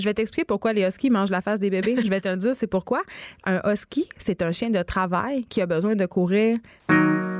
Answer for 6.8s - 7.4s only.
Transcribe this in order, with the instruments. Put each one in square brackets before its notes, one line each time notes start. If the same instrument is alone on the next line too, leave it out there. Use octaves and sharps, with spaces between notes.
[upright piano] D#3 [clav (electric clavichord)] F#3 A#3 D#4 A#4 D#5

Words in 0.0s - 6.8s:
je vais pourquoi les huskies mangent la face des bébés. je vais te le dire, c'est pourquoi. Un husky, c'est un chien de travail qui a besoin de courir